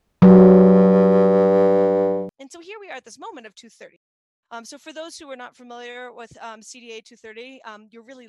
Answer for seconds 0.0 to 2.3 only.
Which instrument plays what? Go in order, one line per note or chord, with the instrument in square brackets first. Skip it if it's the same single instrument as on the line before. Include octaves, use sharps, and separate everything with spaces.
[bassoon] G2 [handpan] F#3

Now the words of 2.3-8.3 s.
And so here we are at this moment of 230. Um, so for those who are not familiar with um, CDA 230, um, you're really